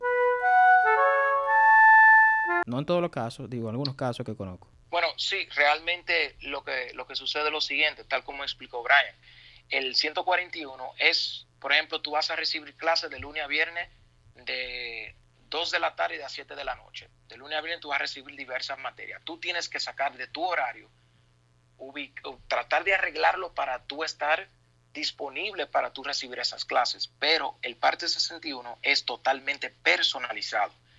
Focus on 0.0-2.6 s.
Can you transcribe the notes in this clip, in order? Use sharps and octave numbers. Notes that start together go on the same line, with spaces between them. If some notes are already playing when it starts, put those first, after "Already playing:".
B4
F#5
A4
C#5
A5
F4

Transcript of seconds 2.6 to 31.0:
No en todos los casos, digo, en algunos casos que conozco. Bueno, sí, realmente lo que, lo que sucede es lo siguiente, tal como explicó Brian. El 141 es, por ejemplo, tú vas a recibir clases de lunes a viernes de 2 de la tarde a 7 de la noche. De lunes a viernes tú vas a recibir diversas materias. Tú tienes que sacar de tu horario, tratar de arreglarlo para tú estar disponible para tú recibir esas clases. Pero el parte 61 es totalmente personalizado.